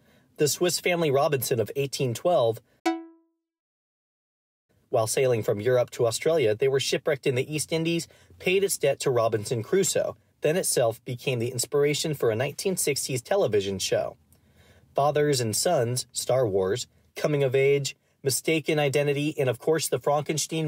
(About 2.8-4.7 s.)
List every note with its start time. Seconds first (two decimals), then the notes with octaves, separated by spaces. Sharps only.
2.86 E4 F#5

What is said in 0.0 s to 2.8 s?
The Swiss Family Robinson of 1812